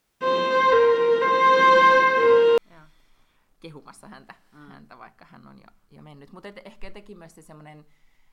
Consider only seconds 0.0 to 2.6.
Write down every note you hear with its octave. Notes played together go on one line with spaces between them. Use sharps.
C5
A#4
C5
A#4